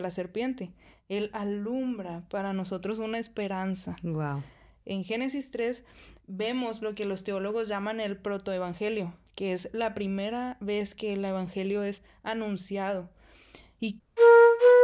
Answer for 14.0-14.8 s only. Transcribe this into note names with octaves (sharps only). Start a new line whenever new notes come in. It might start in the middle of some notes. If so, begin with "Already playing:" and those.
A#4
B4